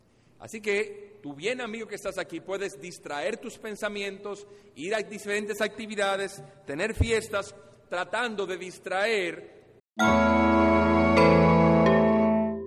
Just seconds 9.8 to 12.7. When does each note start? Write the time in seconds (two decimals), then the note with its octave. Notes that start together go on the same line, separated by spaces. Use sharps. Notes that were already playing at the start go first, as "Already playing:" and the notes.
9.99 E2 A3 E4 C#5 F#5 F6
11.17 E3 A4 C5 B5
11.86 G4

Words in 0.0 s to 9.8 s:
Así que tú bien amigo que estás aquí puedes distraer tus pensamientos, ir a diferentes actividades, tener fiestas, tratando de distraer